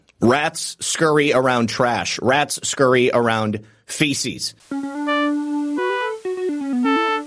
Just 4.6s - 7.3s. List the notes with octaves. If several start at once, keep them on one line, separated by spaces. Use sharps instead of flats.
C#4
C#4
D4
D5
F#4 B4
G4
A4
F#4
F#4
D4
C#4
B3
C#4 A4
E4
D4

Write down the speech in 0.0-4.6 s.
Rats scurry around trash. Rats scurry around feces.